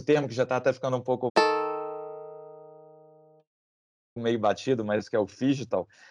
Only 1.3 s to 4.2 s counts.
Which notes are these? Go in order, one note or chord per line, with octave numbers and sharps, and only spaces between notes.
D#3 A4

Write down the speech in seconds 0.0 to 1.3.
termo que já está até ficando um pouco